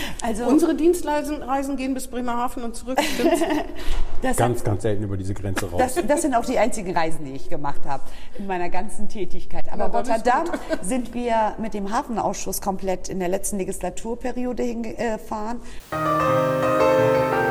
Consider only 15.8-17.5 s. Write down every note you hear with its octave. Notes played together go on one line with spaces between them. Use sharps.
D#3 D#5
D5
C5 D#5
C3
D#3 C5 D#5
A4 C5
C3
A4 C5
A#2 G4 A#4